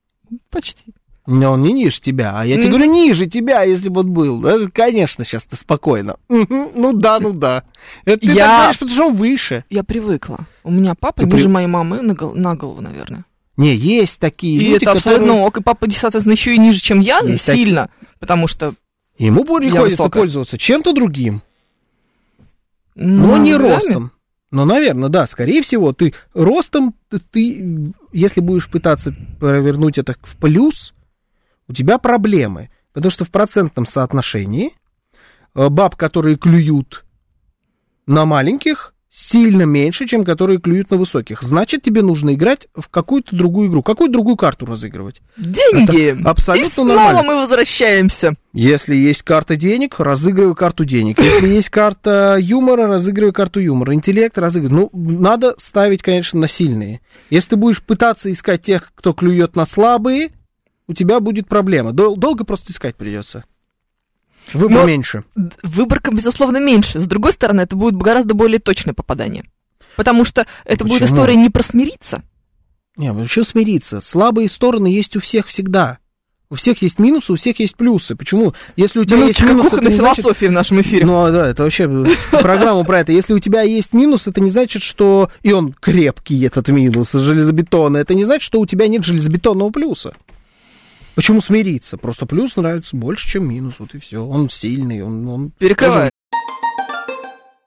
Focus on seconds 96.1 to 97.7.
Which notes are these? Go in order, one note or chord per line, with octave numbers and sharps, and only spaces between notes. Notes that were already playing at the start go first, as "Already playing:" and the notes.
A#5
C6
A#5
G5
D5
F5
C5
G5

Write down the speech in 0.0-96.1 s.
Почти. Но он не ниже тебя, а я тебе говорю, ниже тебя, если бы он был. Да, конечно, сейчас ты спокойно. Ну да, ну да. Это ты Я- так говоришь, потому что он выше. Я привыкла. У меня папа Ты ниже при- моей мамы на, гол- на голову, наверное. Не, есть такие И люди, это абсолютно которые... ок. И папа, соответственно, еще и ниже, чем я, Есть сильно. Потому что... Ему приходится высокая. пользоваться чем-то другим, ну, но не ростом. Ну, наверное, да, скорее всего, ты ростом, ты, если будешь пытаться провернуть это в плюс, у тебя проблемы. Потому что в процентном соотношении э, баб, которые клюют на маленьких, сильно меньше, чем которые клюют на высоких. Значит, тебе нужно играть в какую-то другую игру. Какую другую карту разыгрывать? Деньги! Это абсолютно и снова нормально. мы возвращаемся. Если есть карта денег, разыгрываю карту денег. Если есть карта юмора, разыгрываю карту юмора. Интеллект разыгрываю. Ну, надо ставить, конечно, на сильные. Если ты будешь пытаться искать тех, кто клюет на слабые, у тебя будет проблема. Дол- долго просто искать придется. Выбор Но- меньше. Выборка, безусловно, меньше. С другой стороны, это будет гораздо более точное попадание. Потому что это будет Почему? история не про смириться. Не, ну что смириться? Слабые стороны есть у всех всегда. У всех есть минусы, у всех есть плюсы. Почему? Если у тебя есть Минуточка минус, это кухонной не значит... философии в нашем эфире. Ну, а, да, это вообще программа про это. Если у тебя есть минус, это не значит, что... И он крепкий, этот минус, железобетонный. Это не значит, что у тебя нет железобетонного плюса. Почему смириться? Просто плюс нравится больше, чем минус. Вот и все. Он сильный, он... он Перекрывает.